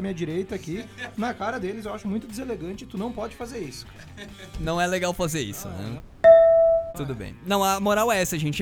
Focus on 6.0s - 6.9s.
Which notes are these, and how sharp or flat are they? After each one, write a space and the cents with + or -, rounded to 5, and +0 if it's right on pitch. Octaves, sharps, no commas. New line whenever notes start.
E5 +0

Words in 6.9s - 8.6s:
Tudo bem. Não, a moral é essa, gente.